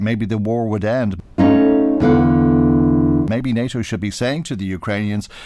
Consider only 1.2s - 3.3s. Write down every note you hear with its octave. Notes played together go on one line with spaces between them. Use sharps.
A3 C#4 D#4 F4
E2 D3 F5 F#5